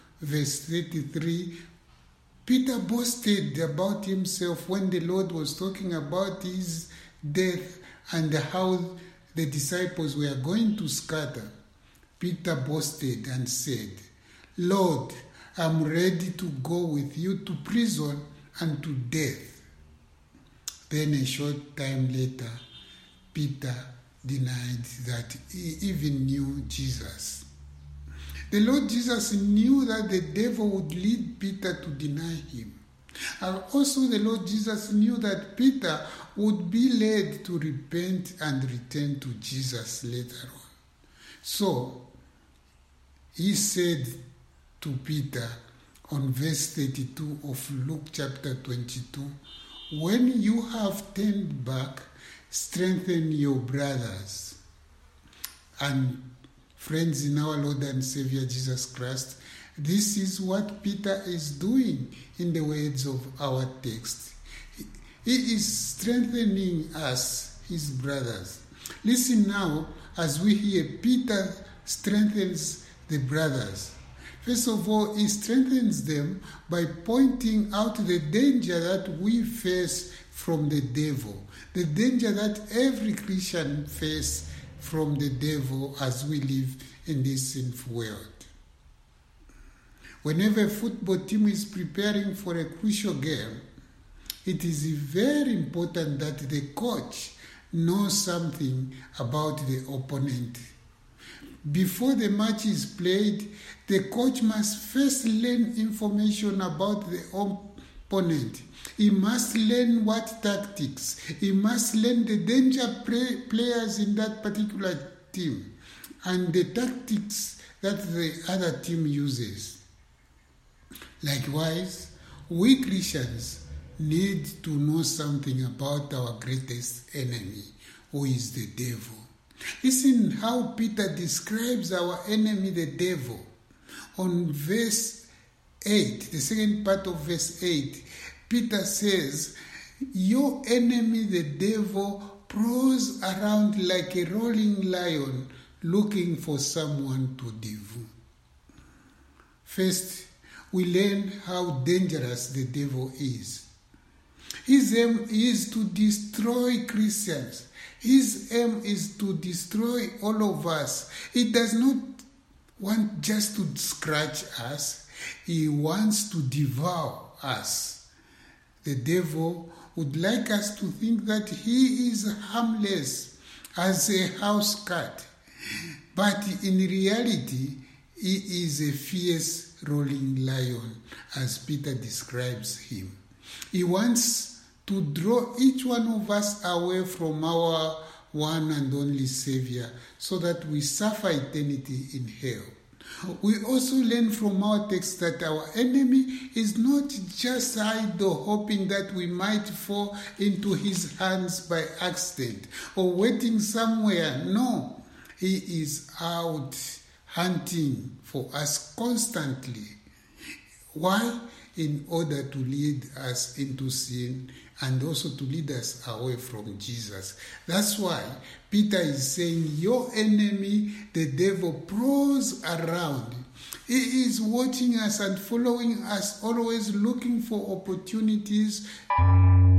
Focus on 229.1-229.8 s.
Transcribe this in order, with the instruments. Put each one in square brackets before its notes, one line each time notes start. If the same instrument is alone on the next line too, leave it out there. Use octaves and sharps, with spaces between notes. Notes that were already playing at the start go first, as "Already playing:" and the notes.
Already playing: [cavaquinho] D5 G#5 B5
[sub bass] F2
F#2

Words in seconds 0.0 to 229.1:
verse 33, Peter boasted about himself when the Lord was talking about his death and how the disciples were going to scatter. Peter boasted and said, Lord, I'm ready to go with you to prison and to death. Then a short time later, Peter denied that he even knew Jesus. The Lord Jesus knew that the devil would lead Peter to deny him. And also, the Lord Jesus knew that Peter would be led to repent and return to Jesus later on. So, he said to Peter on verse 32 of Luke chapter 22 When you have turned back, strengthen your brothers. And friends in our Lord and Savior Jesus Christ, this is what Peter is doing in the words of our text. He is strengthening us, his brothers. Listen now as we hear Peter strengthens the brothers. First of all, he strengthens them by pointing out the danger that we face from the devil, the danger that every Christian faces from the devil as we live in this sinful world. Whenever a football team is preparing for a crucial game, it is very important that the coach knows something about the opponent. Before the match is played, the coach must first learn information about the opponent. He must learn what tactics, he must learn the danger play, players in that particular team and the tactics that the other team uses. Likewise, we Christians need to know something about our greatest enemy, who is the devil. Listen how Peter describes our enemy, the devil. On verse 8, the second part of verse 8, Peter says, Your enemy, the devil, prowls around like a rolling lion looking for someone to devour. First, we learn how dangerous the devil is. His aim is to destroy Christians. His aim is to destroy all of us. He does not want just to scratch us, he wants to devour us. The devil would like us to think that he is harmless as a house cat, but in reality, he is a fierce rolling lion, as Peter describes him. He wants to draw each one of us away from our one and only Savior so that we suffer eternity in hell. We also learn from our text that our enemy is not just idle hoping that we might fall into his hands by accident or waiting somewhere. No, he is out hunting for us constantly. Why? In order to lead us into sin and also to lead us away from Jesus. That's why Peter is saying, Your enemy, the devil, prowls around. He is watching us and following us, always looking for opportunities